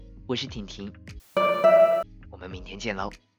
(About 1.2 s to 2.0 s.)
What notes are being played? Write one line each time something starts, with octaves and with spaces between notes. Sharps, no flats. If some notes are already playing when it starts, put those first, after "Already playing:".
D5
E5